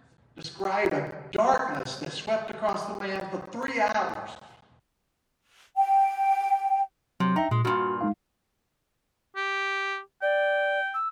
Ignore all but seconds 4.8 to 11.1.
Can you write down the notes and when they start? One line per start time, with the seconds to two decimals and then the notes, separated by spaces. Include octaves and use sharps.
5.76 G5
7.20 C3 F#3
7.36 D#4 E5 G5 A#5
7.51 A#2 G#3
7.65 G2 A#2 F#4
8.01 G#3 D#4 F5
9.36 G4
10.22 D5 G5
10.94 E6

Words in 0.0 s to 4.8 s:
describe a darkness that swept across the land for three hours.